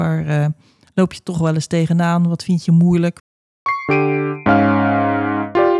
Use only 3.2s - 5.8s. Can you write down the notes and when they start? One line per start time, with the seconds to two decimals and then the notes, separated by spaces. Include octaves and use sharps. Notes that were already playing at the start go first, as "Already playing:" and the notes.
3.66 C#6 C7
3.89 D3 G4 D7 D#7
4.46 G#2 C#4 F5 F6
5.55 F4 G4 D5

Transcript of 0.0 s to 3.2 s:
Waar loop je toch wel eens tegenaan? Wat vind je moeilijk?